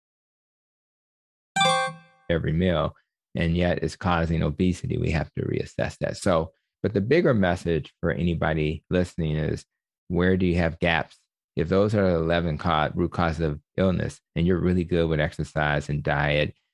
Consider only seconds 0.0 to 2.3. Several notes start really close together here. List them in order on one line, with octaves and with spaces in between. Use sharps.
G5 D6 C5 C#6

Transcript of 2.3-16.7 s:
every meal, and yet it's causing obesity, we have to reassess that. So, but the bigger message for anybody listening is where do you have gaps? If those are 11 root causes of illness, and you're really good with exercise and diet,